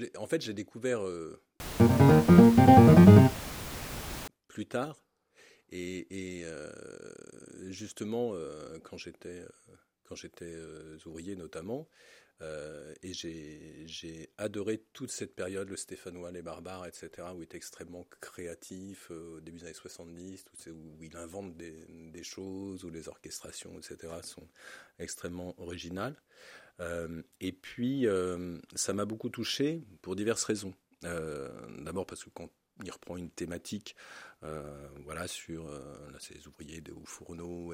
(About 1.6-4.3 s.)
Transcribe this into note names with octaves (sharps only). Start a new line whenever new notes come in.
A#2
C3
C#3
D#2 D#3
F2 F3
A#2 A#3
C3 C4
C3 C4
A#2 A#3
D#2 D#3
F2 F3
G#2 G#3
C3 C4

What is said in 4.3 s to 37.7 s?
plus tard, et, euh, justement euh, quand j'étais, quand j'étais ouvrier notamment, et j'ai, adoré toute cette période, le Stéphanois, les barbares, etc., où il est extrêmement créatif au début des années 70, tout c'est- où il invente des, des choses, où les orchestrations, etc., sont extrêmement originales. Et puis, ça m'a beaucoup touché pour diverses raisons. Euh, D'abord parce que quand il reprend une thématique, euh, voilà, sur euh, là, les ouvriers de Fourneau,